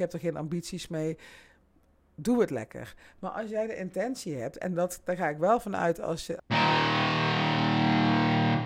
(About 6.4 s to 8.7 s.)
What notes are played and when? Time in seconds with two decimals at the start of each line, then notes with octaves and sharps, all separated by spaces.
6.51 A#2 D#3